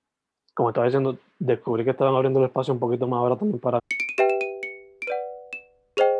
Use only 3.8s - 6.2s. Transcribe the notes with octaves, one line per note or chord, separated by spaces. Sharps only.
C#7
D7
D#7
G4 B4 E5 G5 E7
E7
D#7
C#7
D7
B4 D5 F#5 D#7
E7
G#4 C5 D#5 G5 F7